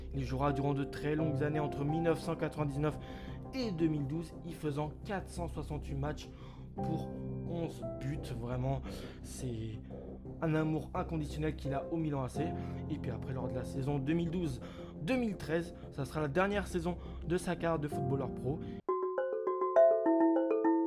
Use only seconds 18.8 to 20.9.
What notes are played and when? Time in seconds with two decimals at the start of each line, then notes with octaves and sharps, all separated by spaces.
18.89 F#4
19.03 F#4
19.18 C5
19.33 A4
19.47 F#4
19.61 F#4
19.76 C5 E5
19.91 A4
20.06 E4
20.20 E4
20.36 C5
20.51 A4
20.65 E4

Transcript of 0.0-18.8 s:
Il jouera durant de très longues années entre 1999 et 2012, y faisant 468 matchs pour 11 buts. Vraiment, c'est un amour inconditionnel qu'il a au Milan AC. Et puis après, lors de la saison 2012-2013, ça sera la dernière saison de sa carrière de footballeur pro.